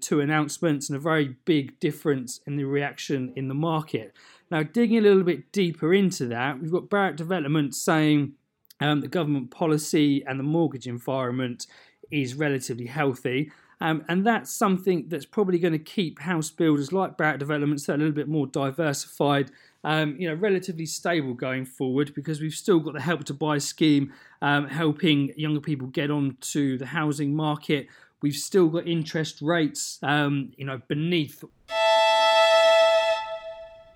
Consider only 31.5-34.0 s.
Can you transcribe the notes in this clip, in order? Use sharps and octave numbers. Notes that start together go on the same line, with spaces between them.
E5 A5